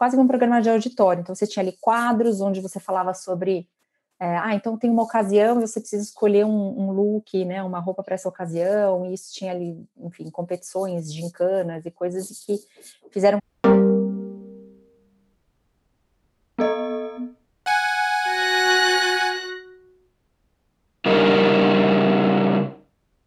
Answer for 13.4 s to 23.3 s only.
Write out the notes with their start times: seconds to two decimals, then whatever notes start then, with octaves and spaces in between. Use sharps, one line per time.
13.64 G3 A#3 C4 G4 A#4
16.59 B3 A4 D#5
17.66 F#5 G#5
18.28 F#4 F#6 A#6
21.06 C#3 G3 D#4 A#4